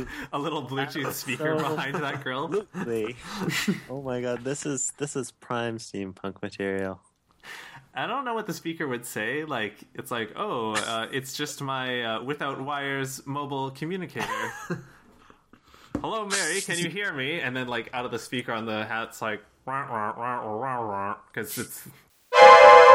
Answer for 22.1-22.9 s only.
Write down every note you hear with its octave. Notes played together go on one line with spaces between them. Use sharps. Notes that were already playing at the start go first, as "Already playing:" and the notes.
B4 C5 D5 E5 G#5 C6